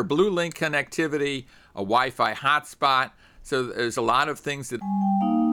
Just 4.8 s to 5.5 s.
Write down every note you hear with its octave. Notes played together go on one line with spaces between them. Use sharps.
G3 G#5
G5
A#3 D#4 F5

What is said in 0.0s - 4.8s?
BlueLink connectivity, a Wi Fi hotspot. So there's a lot of things that